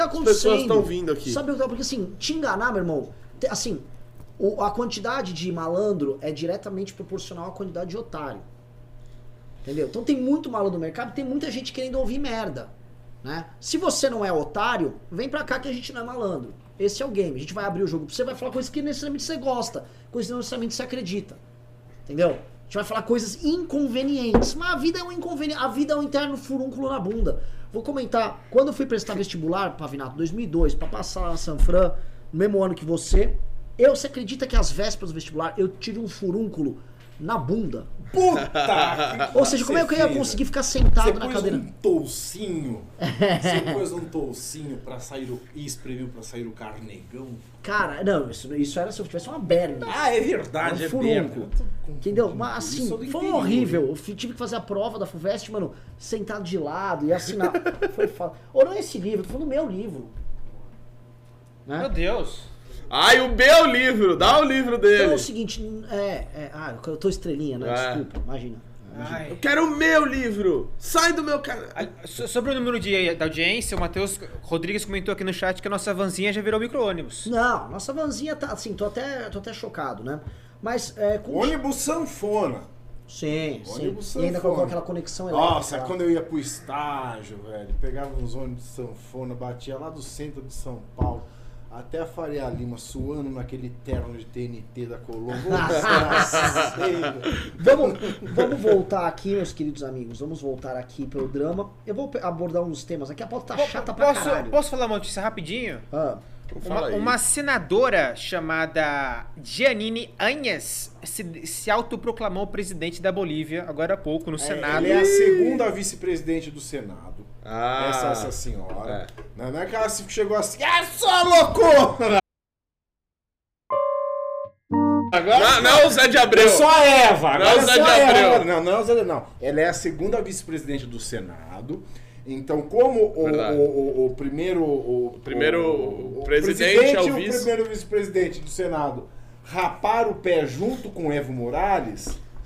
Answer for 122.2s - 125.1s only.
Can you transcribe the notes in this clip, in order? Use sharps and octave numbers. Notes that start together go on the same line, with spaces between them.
C#5 D5 C6
G2 A#3 D4 A#5